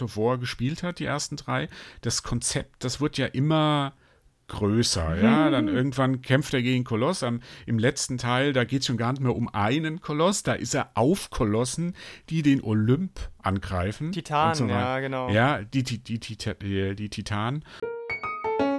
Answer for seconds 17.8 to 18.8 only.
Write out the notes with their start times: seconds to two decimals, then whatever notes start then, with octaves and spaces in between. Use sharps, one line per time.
17.82 A#4
18.10 C#7
18.23 D#6
18.44 A4
18.59 C#4